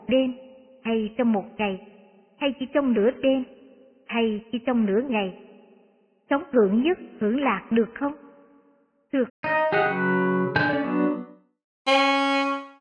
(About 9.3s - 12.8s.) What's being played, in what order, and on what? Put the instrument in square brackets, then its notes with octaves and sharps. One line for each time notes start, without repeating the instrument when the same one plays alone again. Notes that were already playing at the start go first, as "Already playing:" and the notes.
[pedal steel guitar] D#4 D#5
G4 G#4 D#5 F#5
C#3 F#3 B4
D3 A4 G#5 G6
C#4 D5
F#3 B3 D4
[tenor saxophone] C#4